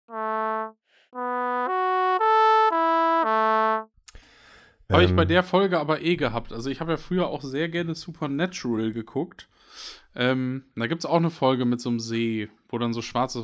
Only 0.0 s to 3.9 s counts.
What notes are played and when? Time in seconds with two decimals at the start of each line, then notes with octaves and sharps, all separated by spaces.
0.11 A3
1.15 B3
1.68 F#4
2.20 A4
2.71 E4
3.24 A3